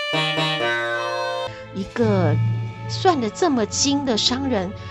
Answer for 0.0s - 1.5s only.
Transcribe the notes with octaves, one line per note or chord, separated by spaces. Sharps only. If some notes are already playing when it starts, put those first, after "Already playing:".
Already playing: D5
D#3
D#3
A#2
C5